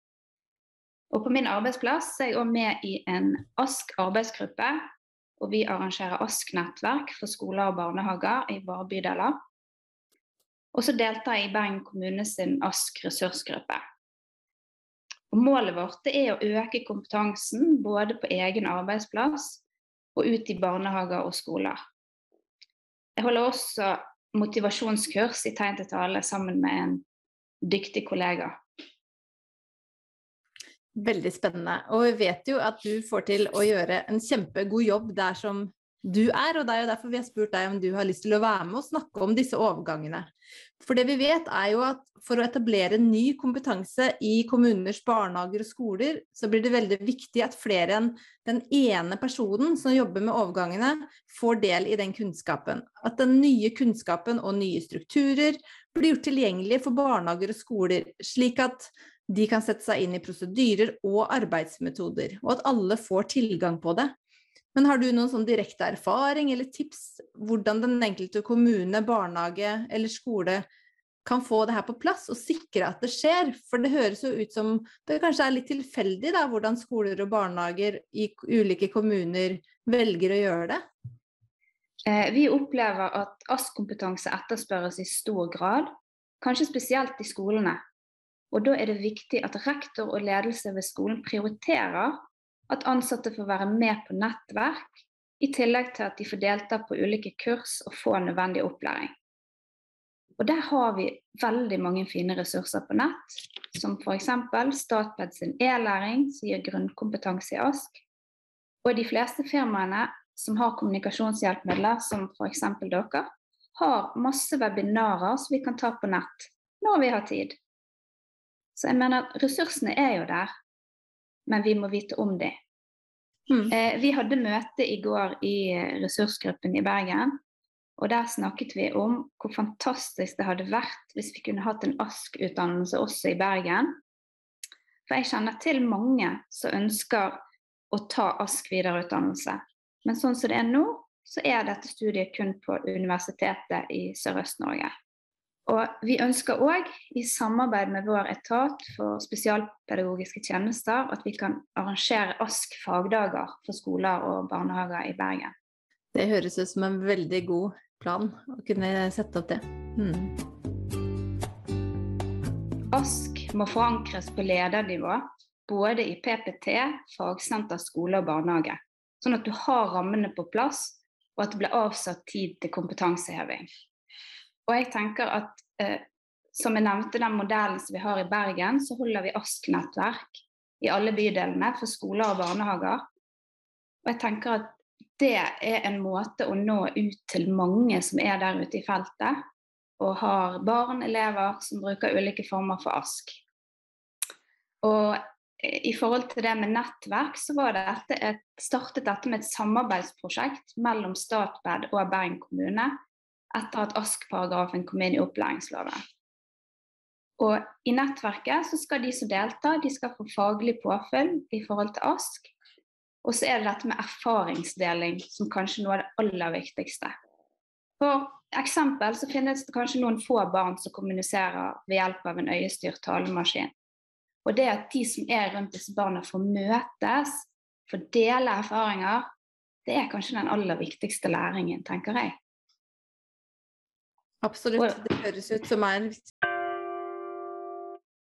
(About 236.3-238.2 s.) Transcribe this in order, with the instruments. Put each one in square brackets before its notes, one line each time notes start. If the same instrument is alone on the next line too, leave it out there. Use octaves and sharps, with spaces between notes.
[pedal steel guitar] F4 G4 D5 F5 G6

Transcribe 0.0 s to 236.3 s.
Og på min arbeidsplass er jeg òg med i en ASK arbeidsgruppe. Og vi arrangerer ASK-nettverk for skoler og barnehager i våre bydeler. Og så deltar jeg i Bergen kommune sin ASK ressursgruppe. Og målet vårt er å øke kompetansen både på egen arbeidsplass og ut i barnehager og skoler. Jeg holder også motivasjonskurs i tegn til tale sammen med en dyktig kollega. Veldig spennende. Og vi vet jo at du får til å gjøre en kjempegod jobb der som du er, og det er jo derfor vi har spurt deg om du har lyst til å være med og snakke om disse overgangene. For det vi vet er jo at for å etablere ny kompetanse i kommuners barnehager og skoler, så blir det veldig viktig at flere enn den ene personen som jobber med overgangene, får del i den kunnskapen. At den nye kunnskapen og nye strukturer blir gjort tilgjengelig for barnehager og skoler, slik at de kan sette seg inn i prosedyrer og arbeidsmetoder, og at alle får tilgang på det. Men har du noen sånn direkte erfaring eller tips hvordan den enkelte kommune, barnehage eller skole kan få det her på plass og sikre at det skjer? For det høres jo ut som det kanskje er litt tilfeldig da, hvordan skoler og barnehager i ulike kommuner velger å gjøre det? Eh, vi opplever at ASK-kompetanse etterspørres i stor grad, kanskje spesielt i skolene. Og Da er det viktig at rektor og ledelse ved skolen prioriterer at ansatte får være med på nettverk, i tillegg til at de får delta på ulike kurs og få nødvendig opplæring. Og Der har vi veldig mange fine ressurser på nett, som f.eks. Statped sin e-læring, som gir grunnkompetanse i ASK. Og de fleste firmaene som har kommunikasjonshjelpemidler, som f.eks. dere, har masse webinarer som vi kan ta på nett når vi har tid. Så jeg mener, ressursene er jo der, men vi må vite om dem. Mm. Eh, vi hadde møte i går i ressursgruppen i Bergen. Og der snakket vi om hvor fantastisk det hadde vært hvis vi kunne hatt en ASK-utdannelse også i Bergen. For jeg kjenner til mange som ønsker å ta ASK videreutdannelse. Men sånn som det er nå, så er dette studiet kun på Universitetet i Sørøst-Norge. Og vi ønsker òg, i samarbeid med vår etat for spesialpedagogiske tjenester, at vi kan arrangere ASK fagdager for skoler og barnehager i Bergen. Det høres ut som en veldig god plan å kunne sette opp det. Hmm. ASK må forankres på ledernivå, både i PPT, fagsenter, skole og barnehage. Sånn at du har rammene på plass, og at det blir avsatt tid til kompetanseheving. Og jeg tenker at eh, som jeg nevnte den modellen som vi har i Bergen, så holder vi ASK-nettverk i alle bydelene for skoler og barnehager. Og jeg tenker at det er en måte å nå ut til mange som er der ute i feltet, og har barn, elever som bruker ulike former for ASK. Og i forhold til det med nettverk, så dette et, startet dette med et samarbeidsprosjekt mellom Statped og Bergen kommune etter at ASK-paragrafen kom inn i opplæringsloven. Og I nettverket så skal de som deltar, de skal få faglig påfyll i forhold til ASK. Og så er det dette med erfaringsdeling som kanskje noe av det aller viktigste. For eksempel så finnes det kanskje noen få barn som kommuniserer ved hjelp av en øyestyrt talemaskin. Og det at de som er rundt disse barna får møtes, får dele erfaringer, det er kanskje den aller viktigste læringen, tenker jeg. Absolutt. Det høres ut som er